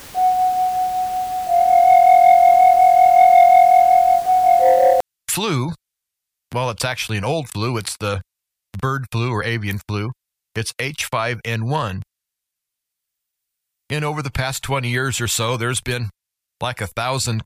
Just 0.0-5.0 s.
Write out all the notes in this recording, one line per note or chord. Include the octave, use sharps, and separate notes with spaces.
F#5
F5
F#5
F5
F#5
F5
F#5
F5
F#5
F5
F#5
F5
F#5
F5
F#5
F5
F#5
F5
F#5
F5
F#5
F5
C5
C#5